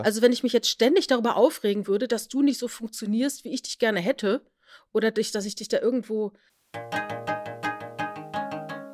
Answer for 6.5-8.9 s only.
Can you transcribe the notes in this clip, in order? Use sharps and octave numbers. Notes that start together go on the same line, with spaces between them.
A#2
G#3 D#4 G#4
A#2
G#3 D#4 G#4
A#2
G#3 D#4 G#4
A#2
G#3 D#4 G#4
D#3
G#3 C#4
D#3
G#3 C#4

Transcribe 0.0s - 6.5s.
Also wenn ich mich jetzt ständig darüber aufregen würde, dass du nicht so funktionierst, wie ich dich gerne hätte, oder dich, dass ich dich da irgendwo,